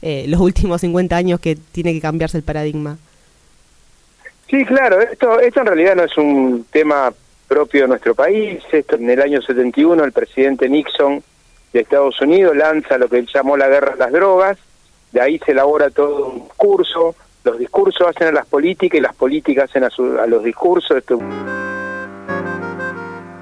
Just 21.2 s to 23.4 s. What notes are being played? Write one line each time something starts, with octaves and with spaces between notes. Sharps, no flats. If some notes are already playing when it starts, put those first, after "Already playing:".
Already playing: G2 G3 C#4 E4
G#4
C5
G2 F3 C4 G4 C#5
C5
A#4
C5
A#4